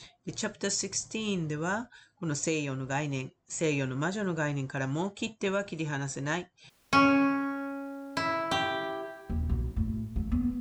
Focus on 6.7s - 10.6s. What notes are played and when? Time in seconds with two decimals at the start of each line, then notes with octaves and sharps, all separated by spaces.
6.93 C#4
8.17 E4
8.51 G4
9.30 D#1
9.49 B1
9.76 A2
10.16 A3
10.32 B3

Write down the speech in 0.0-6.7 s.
で、チャプター16では、この西洋の概念、西洋の魔女の概念からも切っては切り離せない、